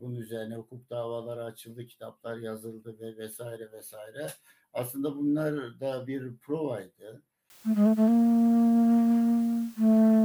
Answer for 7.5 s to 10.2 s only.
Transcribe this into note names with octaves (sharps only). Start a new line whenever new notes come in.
A3
G#3
A3
A3
A#3
A3